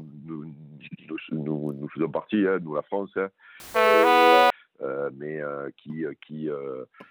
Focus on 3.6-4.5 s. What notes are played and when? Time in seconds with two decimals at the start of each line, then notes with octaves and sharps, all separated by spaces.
3.75 A3 B4
3.85 G#4
3.94 E4
4.04 B3
4.31 C#5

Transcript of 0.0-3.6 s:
nous, nous, nous, nous- nous faisons partie, hein, nous la France, hein,